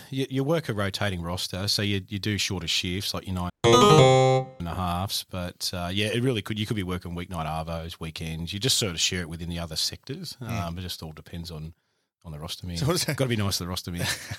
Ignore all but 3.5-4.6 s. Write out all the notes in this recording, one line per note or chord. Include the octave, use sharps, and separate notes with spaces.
A#2
B3
G#3
D#3
C3